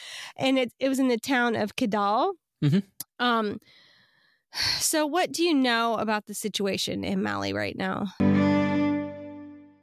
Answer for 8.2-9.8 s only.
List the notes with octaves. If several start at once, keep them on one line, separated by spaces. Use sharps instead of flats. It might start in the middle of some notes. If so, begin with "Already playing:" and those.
Already playing: G2 D3 G3 B3
D4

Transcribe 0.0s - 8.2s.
and it it was in the town of Kidal. Mhm. Um. So, what do you know about the situation in Mali right now?